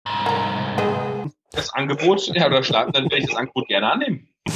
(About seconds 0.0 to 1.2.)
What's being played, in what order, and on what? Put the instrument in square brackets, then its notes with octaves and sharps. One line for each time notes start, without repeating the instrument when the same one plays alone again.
[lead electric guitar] C2 G#2
[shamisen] A#3 A#5
[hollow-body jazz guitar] G#3 G#4 D#5 [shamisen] B3 C4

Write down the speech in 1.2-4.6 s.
Ähm, das Angebot, ja, oder schlafen, dann werde ich das Angebot gerne annehmen.